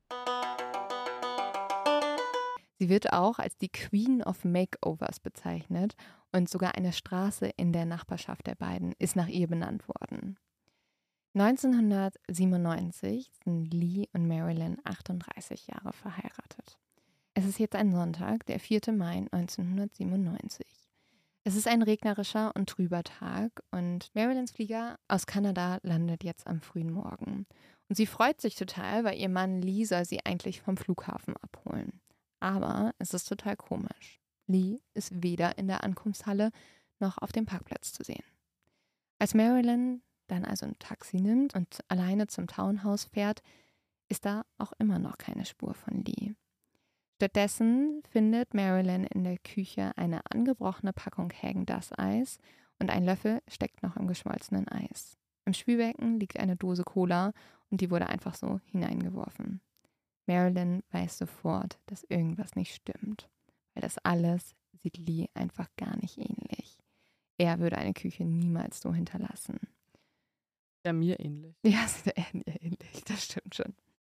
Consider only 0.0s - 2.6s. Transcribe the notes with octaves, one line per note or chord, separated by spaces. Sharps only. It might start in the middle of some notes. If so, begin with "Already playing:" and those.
B3
B3
B2
B2
G3
B3
B2
B3
G3
G3
G3
D4
D4
B4
B4